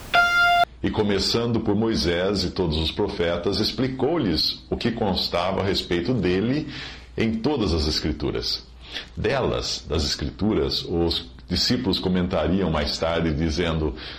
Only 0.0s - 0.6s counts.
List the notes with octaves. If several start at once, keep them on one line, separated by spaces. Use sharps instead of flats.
F5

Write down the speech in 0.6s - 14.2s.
E começando por Moisés e todos os profetas, explicou-lhes o que constava a respeito dele em todas as Escrituras. Delas, das Escrituras, os discípulos comentariam mais tarde, dizendo: